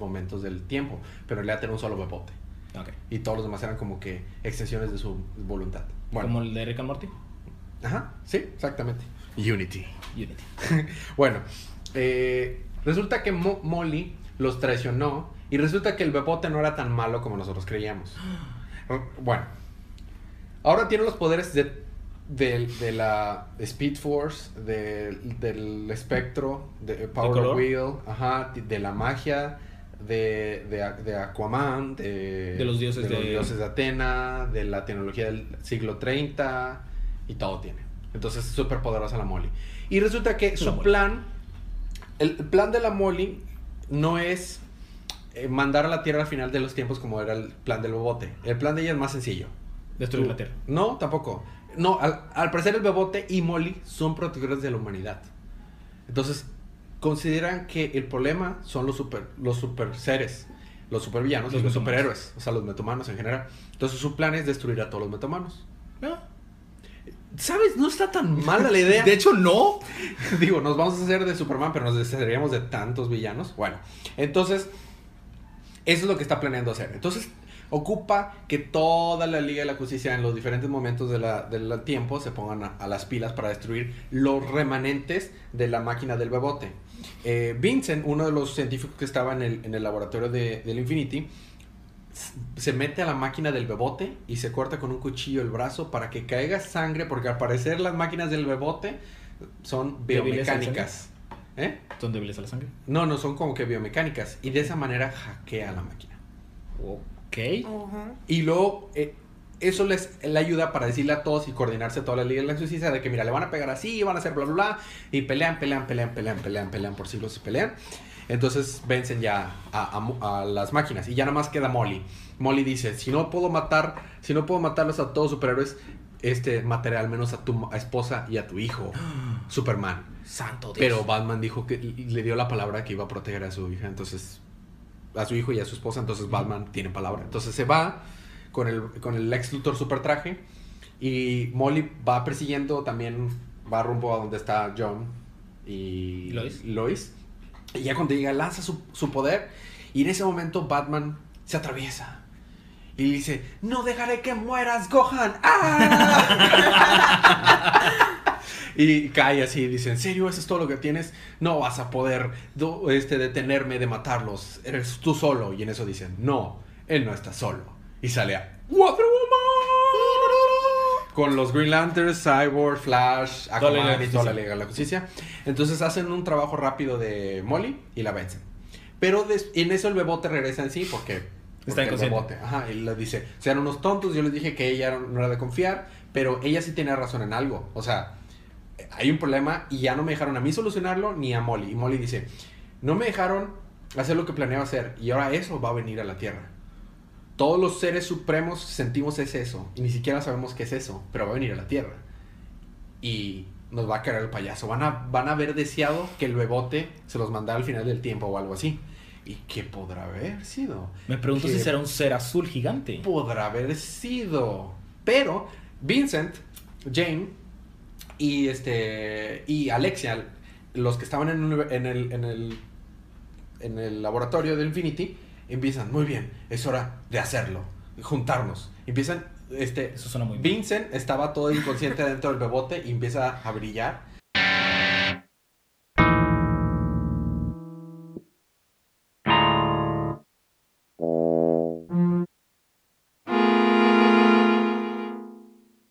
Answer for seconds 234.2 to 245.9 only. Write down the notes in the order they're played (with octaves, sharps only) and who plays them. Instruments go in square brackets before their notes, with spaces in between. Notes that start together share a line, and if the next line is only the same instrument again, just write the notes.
[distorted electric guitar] F#2 G3
[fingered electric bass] A#1 D#2 A2 [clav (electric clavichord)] E3 D#4
[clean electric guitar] D2 A2 G#3 F4 A#5
[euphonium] E2
[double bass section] F3
[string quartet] A3 B3 F4 G#4 A#4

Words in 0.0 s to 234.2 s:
momentos del tiempo, pero en realidad tenía un solo Bebote. Ok. Y todos los demás eran como que extensiones de su voluntad. Bueno, Como el de Rick and Morty. ajá, sí, exactamente. Unity. Unity. Bueno, eh, resulta que Mo- Molly los traicionó y resulta que el bebote no era tan malo como nosotros creíamos. Bueno. Ahora tiene los poderes de, de, de la Speed Force, de- del espectro, de Power Will, ajá, de la magia, de, de, de Aquaman, de, De los dioses los de- dioses de Atena, de la tecnología del siglo 30 y todo tiene. Entonces es súper poderosa la Molly. Y resulta que su Molly. plan, el plan de la Molly no es eh, mandar a la Tierra al final de los tiempos como era el plan del bobote. El plan de ella es más sencillo. Destruir la Tierra. No, tampoco. No, al, al parecer el bebote y Molly son protectores de la humanidad. Entonces, consideran que el problema son los super, los super seres, los supervillanos Los los superhéroes, o sea, los metahumanos en general. Entonces, su plan es destruir a todos los metahumanos. No. ¿Sabes? No está tan mala la idea. De hecho, no. Digo, nos vamos a hacer de Superman, pero nos deshaceríamos de tantos villanos. Bueno, entonces, eso es lo que está planeando hacer. Entonces, ocupa que toda la Liga de la Justicia en los diferentes momentos del tiempo se pongan a, las pilas para destruir los remanentes de la máquina del bebote. Eh, Vincent, uno de los científicos que estaba en el, laboratorio de, del Infinity, se mete a la máquina del bebote y se corta con un cuchillo el brazo para que caiga sangre, porque al parecer las máquinas del bebote son biomecánicas. ¿Eh? ¿Son débiles a la sangre? No, no son como que biomecánicas. Y de esa manera hackea la máquina. Ok. Y luego eh, eso les le ayuda para decirle a todos y coordinarse a toda la Liga de la Justicia de que mira, le van a pegar así, van a hacer bla bla bla. Y pelean, pelean, pelean, pelean, pelean, pelean por siglos y pelean. Entonces vencen ya a, a Mo- a las máquinas. Y ya nada más queda Molly. Molly dice, si no puedo matar, si no puedo matarlos a todos superhéroes, este mataré al menos a tu esposa y a tu hijo, Superman. Santo Dios. Pero Batman dijo que le dio la palabra que iba a proteger a su hija, entonces a su hijo y a su esposa, entonces Batman tiene palabra. Entonces se va con el con el Lex Luthor super traje y Molly va persiguiendo también va rumbo a donde está John y Lois. Lois. Y ya cuando llega lanza su, su poder y en ese momento Batman se atraviesa. Y dice, no dejaré que mueras, Gohan. ¡Ah! y cae así y dice, ¿en serio eso es todo lo que tienes? No vas a poder este, detenerme de matarlos. Eres tú solo. Y en eso dicen, no, él no está solo. Y sale a Wonder Woman. Con los Green Lanterns, Cyborg, Flash, Aquaman de y toda la. Liga de la Justicia. Entonces hacen un trabajo rápido de Molly y la vencen. Pero des- en eso el bebote regresa en sí porque... porque el inconsciente. bebote, ajá, y le dice, sean unos tontos, yo les dije que ella no era de confiar, pero ella sí tenía razón en algo. O sea, hay un problema y ya no me dejaron a mí solucionarlo ni a Molly. Y Molly dice, no me dejaron hacer lo que planeaba hacer y ahora eso va a venir a la Tierra. Todos los seres supremos sentimos es eso y ni siquiera sabemos qué es eso, pero va a venir a la Tierra. Y nos va a caer el payaso. Van a, van a haber deseado que el bebote se los mandara al final del tiempo o algo así. ¿Y qué podrá haber sido? Me pregunto ¿Qué si será un ser azul gigante. podrá haber sido. Pero Vincent, Jane y este y Alexia, los que estaban en, un- en el, en el en el laboratorio de Infinity, empiezan, muy bien, es hora de hacerlo, juntarnos. Empiezan este Eso suena muy bien. Vincent estaba todo inconsciente dentro del bebote y empieza a brillar.